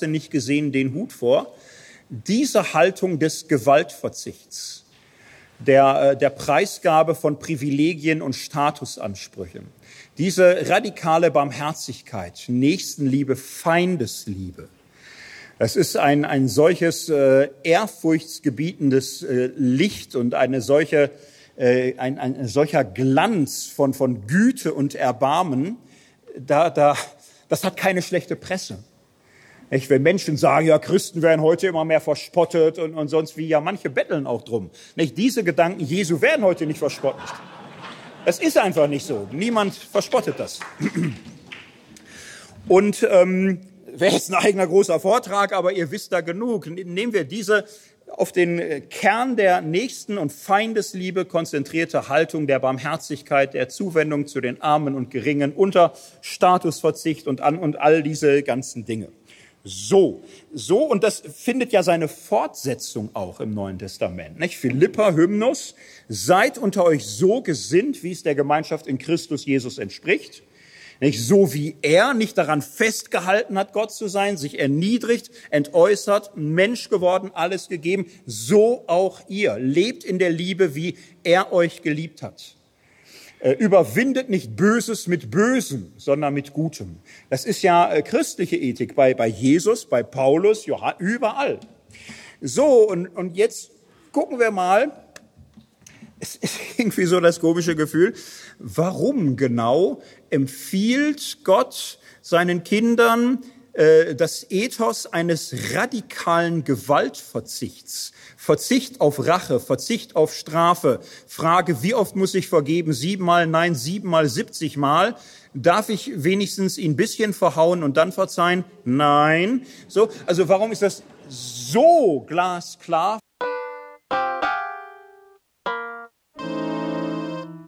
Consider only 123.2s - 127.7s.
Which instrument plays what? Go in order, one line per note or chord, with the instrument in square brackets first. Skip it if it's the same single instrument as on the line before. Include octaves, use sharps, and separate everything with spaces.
[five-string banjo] D4 B4
C4 F4 G4
G4 G#4 F5 F#5 G#5
A#3 B5
[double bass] E3 [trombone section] A3 C#4 [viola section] D#4 [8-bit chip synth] C5